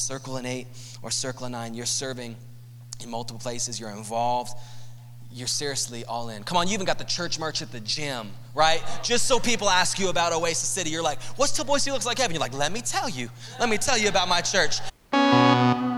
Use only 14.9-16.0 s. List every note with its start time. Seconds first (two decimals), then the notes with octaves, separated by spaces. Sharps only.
15.13 B3 C#4
15.32 B2